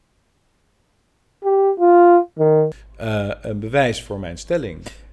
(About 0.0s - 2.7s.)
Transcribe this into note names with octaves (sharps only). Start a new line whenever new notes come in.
G4
F4
D#3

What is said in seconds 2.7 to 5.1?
eh, een bewijs voor mijn stelling.